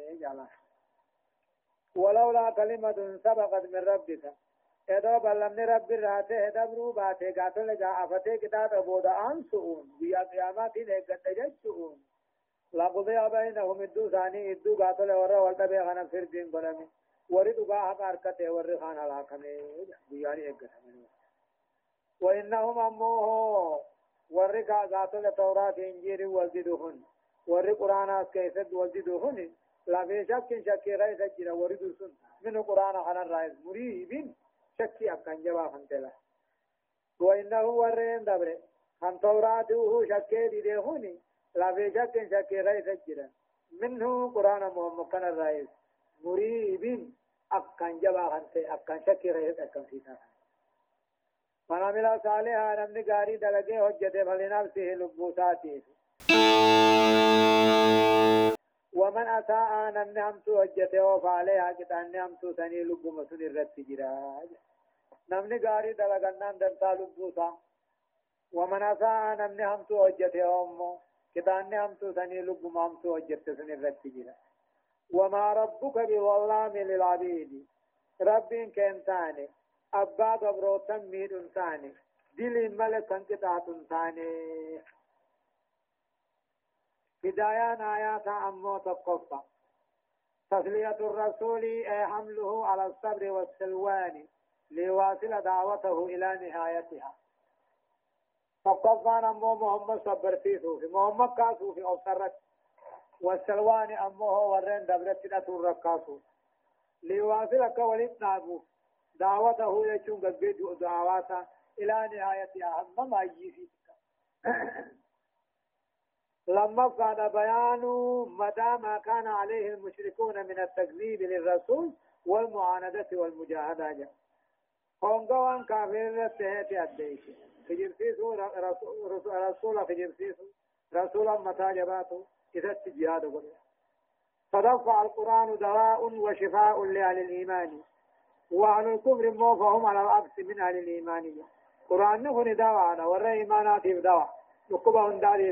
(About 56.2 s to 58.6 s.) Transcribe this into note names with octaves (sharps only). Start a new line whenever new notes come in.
E4 A4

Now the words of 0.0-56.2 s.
جالا. ولولا كلمة سبقت من ربك إذا بلمني رب راته دبرو باته قاتل أفتي كتاب بودا أن سؤون بيا قيامات نيقت ججؤون لقضي بينهم الدو ثاني الدو قاتل ورى والتا بيغانا في الدين قدمي ورد قاها قاركته ورد خان هلاكمه بياني اقت وإنهم أموه warri gaazatota tawraat injiiri waldiduhun warri quraanaas keessatti waldiduhun lafee shakkin shakkii keessa jira warri dursun minu quraana kanarraa muriibin shakkii akkan jabaa kan tela وإنه ورين دبر هم توراته شكي دي هوني لا في شك شكي غير سجرا منه قرآن محمد كان الرئيس مريب أكن جبا خنسي أكن شكي غير أكن سيتا من عمل صالحا نمني غاري دلقه حجته فلنفسه لبوساته